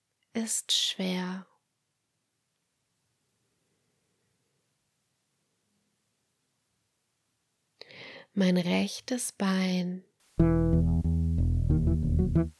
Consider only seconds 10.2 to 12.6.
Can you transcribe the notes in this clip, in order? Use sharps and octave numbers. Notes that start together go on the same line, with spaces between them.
E1 E3
E2
E2
E1
D#2 D#3
E3
E1
F#3
E3